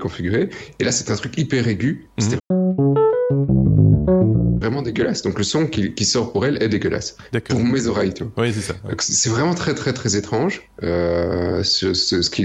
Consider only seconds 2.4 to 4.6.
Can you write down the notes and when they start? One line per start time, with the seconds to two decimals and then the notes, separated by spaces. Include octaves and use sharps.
2.50 F#3
2.78 C#3
2.96 A4
3.13 B4
3.31 C#3
3.48 C2
3.66 G#1
3.78 G#1
3.93 D2
4.07 F#3
4.21 A2
4.34 A#1